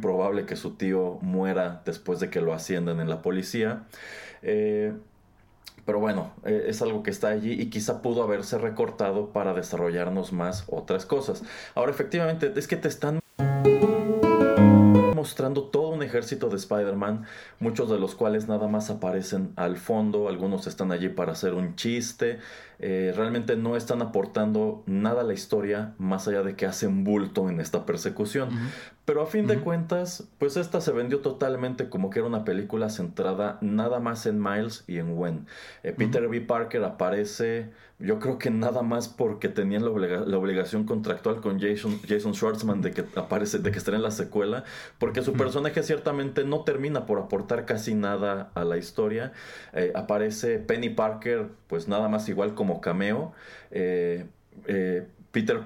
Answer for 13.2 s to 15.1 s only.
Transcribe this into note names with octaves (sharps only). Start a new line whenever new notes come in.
C#3
G#4
A3
E4
C#4
G#2
B4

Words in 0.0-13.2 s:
probable que su tío muera después de que lo asciendan en la policía, eh, pero bueno, eh, es algo que está allí y quizá pudo haberse recortado para desarrollarnos más otras cosas. Ahora, efectivamente, es que te están